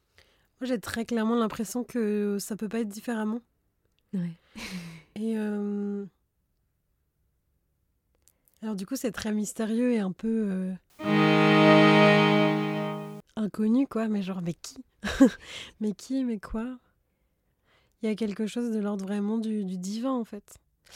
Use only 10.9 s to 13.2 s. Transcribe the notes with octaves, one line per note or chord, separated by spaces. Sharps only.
D#3 G#3 D#4